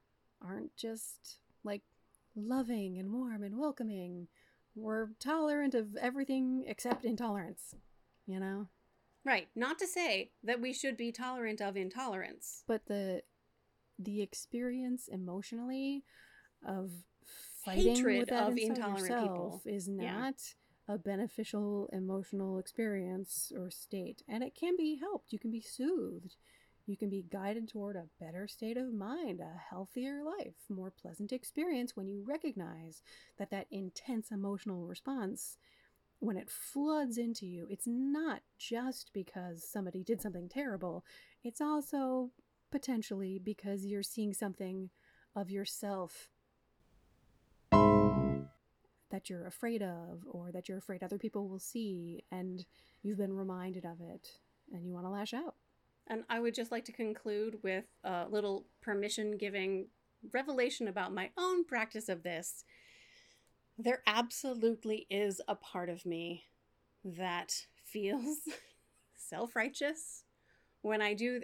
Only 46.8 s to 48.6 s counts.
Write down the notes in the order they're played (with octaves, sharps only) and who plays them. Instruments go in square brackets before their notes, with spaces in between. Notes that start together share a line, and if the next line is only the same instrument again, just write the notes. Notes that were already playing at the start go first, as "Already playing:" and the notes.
[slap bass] C2 B2 [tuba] G#2 [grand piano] E5 B5 C6
[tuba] C#2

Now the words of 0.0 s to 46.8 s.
aren't just like loving and warm and welcoming. We're tolerant of everything except intolerance, you know? Right. Not to say that we should be tolerant of intolerance. But the the experience emotionally of fighting Hatred with that of intolerant people is not yeah a beneficial emotional experience or state. And it can be helped. You can be soothed. You can be guided toward a better state of mind, a healthier life, more pleasant experience when you recognize that that intense emotional response, when it floods into you, it's not just because somebody did something terrible, it's also potentially because you're seeing something of yourself